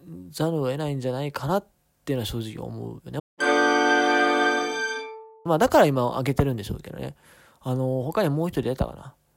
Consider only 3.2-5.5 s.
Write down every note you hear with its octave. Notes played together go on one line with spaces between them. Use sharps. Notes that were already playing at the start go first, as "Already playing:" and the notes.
F3 B3 D4 A4 D6 G6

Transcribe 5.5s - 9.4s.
まあだから今上げてるんでしょうけどね。あの、他にもう一人出たかな。